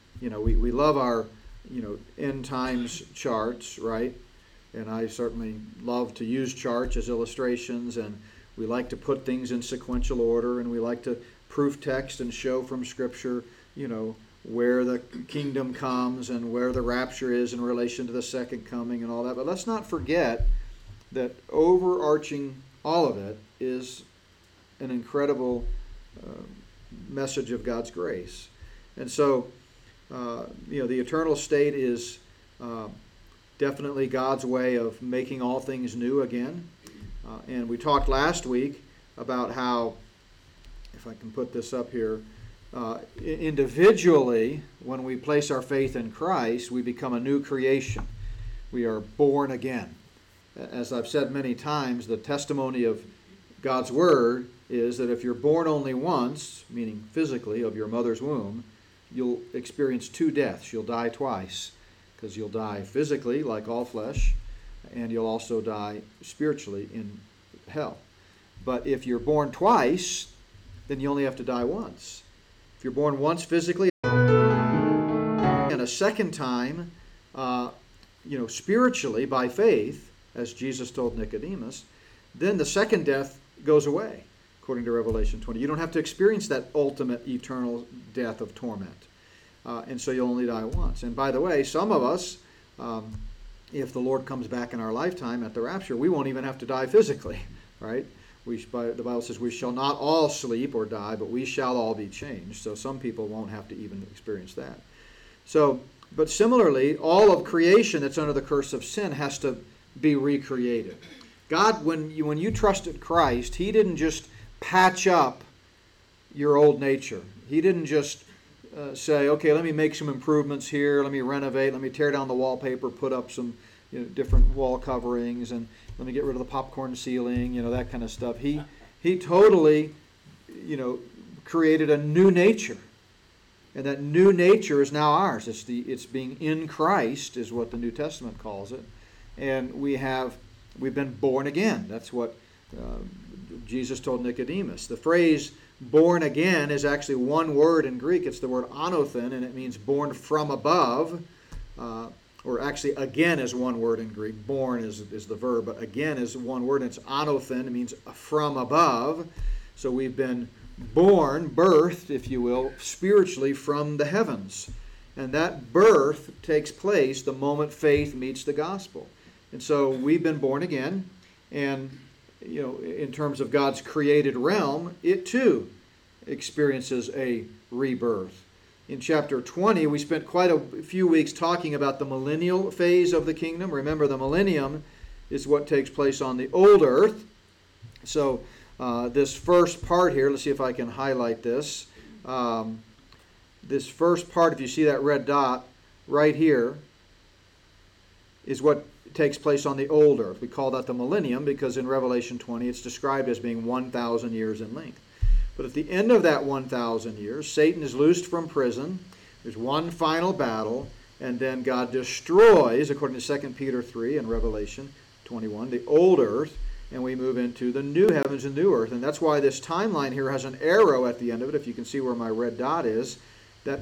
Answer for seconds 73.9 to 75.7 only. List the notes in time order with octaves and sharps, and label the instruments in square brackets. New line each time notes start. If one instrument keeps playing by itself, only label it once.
[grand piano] B2 B4
A4
A3
G#4
D#3
A3
G#4
C#3 F#4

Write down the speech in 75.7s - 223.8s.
and a second time, uh, you know, spiritually by faith, as Jesus told Nicodemus, then the second death goes away according to Revelation 20. You don't have to experience that ultimate eternal death of torment. Uh, and so you'll only die once. And by the way, some of us, um, if the Lord comes back in our lifetime at the rapture, we won't even have to die physically, right? We, the Bible says, We shall not all sleep or die, but we shall all be changed. So some people won't have to even experience that. So, but similarly, all of creation that's under the curse of sin has to be recreated. God, when you, when you trusted Christ, He didn't just patch up your old nature. He didn't just uh, say, okay, let me make some improvements here, let me renovate, let me tear down the wallpaper, put up some you know, different wall coverings, and let me get rid of the popcorn ceiling, you know, that kind of stuff. He, he totally, you know, created a new nature. And that new nature is now ours. It's, the, it's being in Christ, is what the New Testament calls it. And we have, we've been born again. That's what uh, Jesus told Nicodemus. The phrase born again is actually one word in Greek. It's the word anothen, and it means born from above. Uh, or actually, again is one word in Greek. Born is, is the verb, but again is one word. And it's anothen. It means from above. So we've been born, birthed, if you will, spiritually from the heavens. And that birth takes place the moment faith meets the gospel. And so we've been born again. And you know, in terms of God's created realm, it too experiences a rebirth. in chapter 20, we spent quite a few weeks talking about the millennial phase of the kingdom. Remember, the millennium is what takes place on the old earth. So, uh, this first part here, let's see if I can highlight this. Um, this first part, if you see that red dot right here, is what takes place on the old earth. We call that the millennium because in Revelation 20 it's described as being 1,000 years in length. But at the end of that 1,000 years, Satan is loosed from prison. There's one final battle, and then God destroys, according to 2 Peter 3 and Revelation 21, the old earth, and we move into the new heavens and new earth. And that's why this timeline here has an arrow at the end of it. If you can see where my red dot is, that